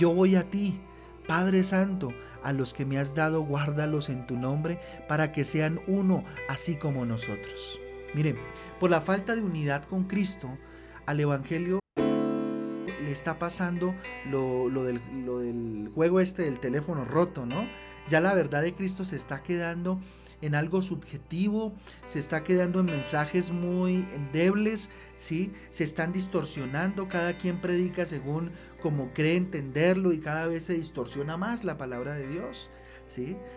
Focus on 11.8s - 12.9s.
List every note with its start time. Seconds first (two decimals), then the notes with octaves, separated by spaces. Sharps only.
11.97 D3 A3 C4 E4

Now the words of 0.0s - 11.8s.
yo voy a ti. Padre Santo, a los que me has dado, guárdalos en tu nombre, para que sean uno, así como nosotros. Miren, por la falta de unidad con Cristo, al Evangelio